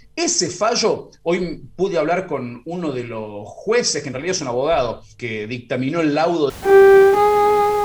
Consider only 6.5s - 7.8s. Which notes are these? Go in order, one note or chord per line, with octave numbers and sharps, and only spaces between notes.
G4
G#4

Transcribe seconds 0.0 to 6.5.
Ese fallo, hoy pude hablar con uno de los jueces, que en realidad es un abogado, que dictaminó el laudo